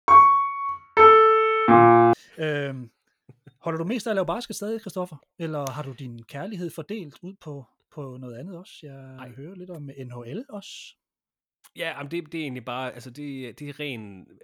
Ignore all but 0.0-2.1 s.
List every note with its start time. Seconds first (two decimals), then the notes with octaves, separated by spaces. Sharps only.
0.08 C#6
0.97 A4
1.68 A#2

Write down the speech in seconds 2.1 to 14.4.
Øh, holder du mest af at lave basket stadig, Christoffer? Eller har du din kærlighed fordelt ud på, på noget andet også? Jeg Ej. hører lidt om NHL også. Ja, men det, det er egentlig bare, altså det, det er ren